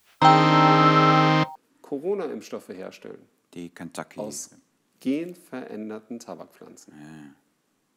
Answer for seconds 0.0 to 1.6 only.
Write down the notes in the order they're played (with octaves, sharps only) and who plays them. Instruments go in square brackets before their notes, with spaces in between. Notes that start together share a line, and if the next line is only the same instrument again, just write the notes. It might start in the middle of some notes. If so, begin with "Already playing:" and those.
[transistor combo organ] D#3 C4 [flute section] D4 G#4 E6 [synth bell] G5 A#5